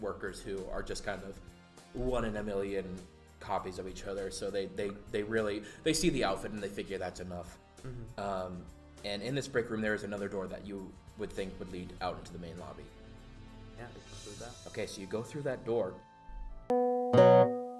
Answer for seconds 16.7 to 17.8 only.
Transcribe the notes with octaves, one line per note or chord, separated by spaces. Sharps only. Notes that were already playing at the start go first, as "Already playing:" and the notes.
Already playing: B3
B2 F#3